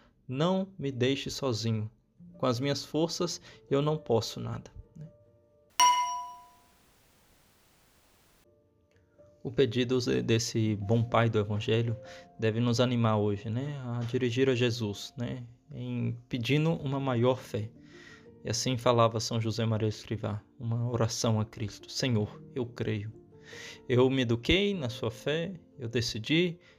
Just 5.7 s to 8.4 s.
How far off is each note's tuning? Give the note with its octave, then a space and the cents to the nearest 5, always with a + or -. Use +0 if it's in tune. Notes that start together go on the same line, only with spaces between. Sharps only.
F5 +15 B5 +0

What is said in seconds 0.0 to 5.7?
não me deixe sozinho Com as minhas forças eu não posso nada.